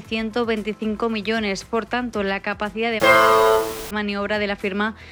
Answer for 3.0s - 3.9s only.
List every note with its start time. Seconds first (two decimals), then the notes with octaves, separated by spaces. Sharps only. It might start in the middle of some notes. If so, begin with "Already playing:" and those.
3.01 A2 C5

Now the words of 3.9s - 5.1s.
maniobra de la firma